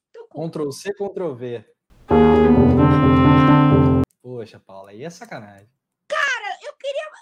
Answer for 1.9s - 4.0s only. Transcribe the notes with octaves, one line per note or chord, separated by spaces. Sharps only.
D#2 G#4
D#2
B3
F1
D3 C4
F1
D3
D3
F1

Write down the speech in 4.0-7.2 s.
Poxa, Paula, aí é sacanagem. Cara, eu queria,